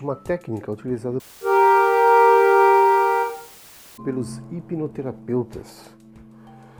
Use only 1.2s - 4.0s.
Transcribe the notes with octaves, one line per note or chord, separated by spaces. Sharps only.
G4 A#4